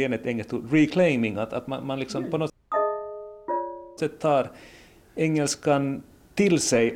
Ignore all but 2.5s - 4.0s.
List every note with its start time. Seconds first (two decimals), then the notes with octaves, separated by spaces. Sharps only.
2.72 G#4 D#5 E5 A5 D#6
3.48 F4 C#5 D5